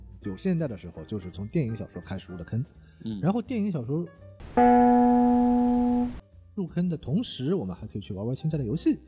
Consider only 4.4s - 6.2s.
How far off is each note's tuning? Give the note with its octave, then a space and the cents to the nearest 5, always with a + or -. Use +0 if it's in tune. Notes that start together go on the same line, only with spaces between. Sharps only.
B3 -20 G#5 +35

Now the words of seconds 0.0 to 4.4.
九十年代的时候，就是从电影小说开始入的坑，嗯然后电影小说